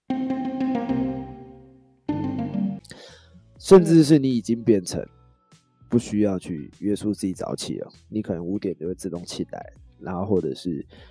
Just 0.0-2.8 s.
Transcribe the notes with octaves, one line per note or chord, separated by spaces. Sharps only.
C4
C4
C4
C4
A#3
C2 C3 C4
G1 G2 D3 D4
C4
A#3
G3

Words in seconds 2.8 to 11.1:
甚至是你已经变成不需要去约束自己早起了，你可能五点就会自动起来，然后或者是